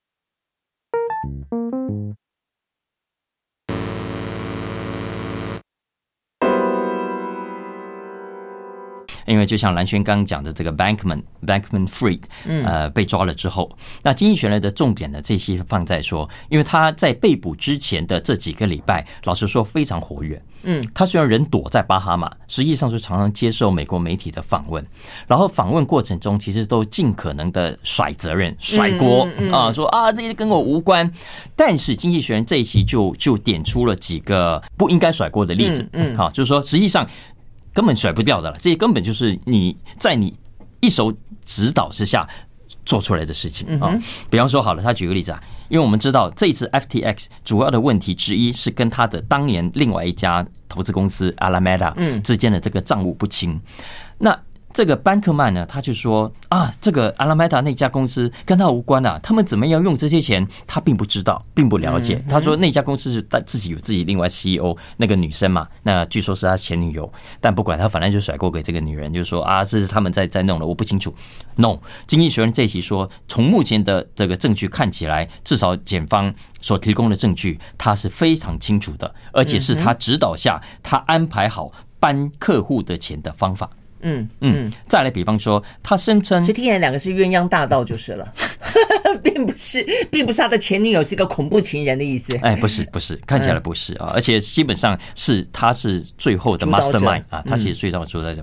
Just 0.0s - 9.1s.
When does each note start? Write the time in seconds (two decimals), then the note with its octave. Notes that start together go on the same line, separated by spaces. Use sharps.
0.94 A#4
1.10 A5
1.24 C#2
1.52 A#3
1.73 C4
1.89 G#2
3.69 A1 F#2 A2
6.42 F#3 G3 A#3 B3 E4 C5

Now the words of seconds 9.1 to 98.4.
因为就像蓝轩刚讲的这个 Bankman Bankman Freed 呃被抓了之后，那经济学人的重点呢，这些放在说，因为他在被捕之前的这几个礼拜，老实说非常活跃。嗯，他虽然人躲在巴哈马，实际上是常常接受美国媒体的访问，然后访问过程中其实都尽可能的甩责任、甩锅啊，说啊这些跟我无关。但是经济学人这一期就就点出了几个不应该甩锅的例子，嗯，好，就是说实际上根本甩不掉的了，这些根本就是你在你一手指导之下做出来的事情啊。比方说好了，他举个例子啊。因为我们知道这一次 FTX 主要的问题之一是跟他的当年另外一家投资公司 Alameda 之间的这个账务不清，那。这个班克曼呢，他就说啊，这个阿拉梅达那家公司跟他无关啊，他们怎么样用这些钱，他并不知道，并不了解。他说那家公司是他自己有自己另外 CEO 那个女生嘛，那据说是他前女友，但不管他，反正就甩锅给这个女人，就说啊，这是他们在在弄的，我不清楚。No，经济学人这一期说，从目前的这个证据看起来，至少检方所提供的证据，他是非常清楚的，而且是他指导下，他安排好搬客户的钱的方法。嗯嗯，再来，比方说，他声称，其实听起来两个是鸳鸯大道就是了，并不是，并不是他的前女友是一个恐怖情人的意思。哎，不是，不是，看起来不是啊，而且基本上是他是最后的 mastermind 啊，他其实最早主导者。